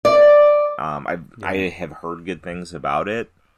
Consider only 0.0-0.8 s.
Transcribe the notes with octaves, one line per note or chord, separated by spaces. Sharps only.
D5